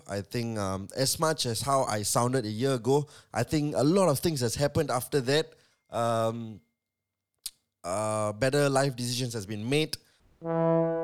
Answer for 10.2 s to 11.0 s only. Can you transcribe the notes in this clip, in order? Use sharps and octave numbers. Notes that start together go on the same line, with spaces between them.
E3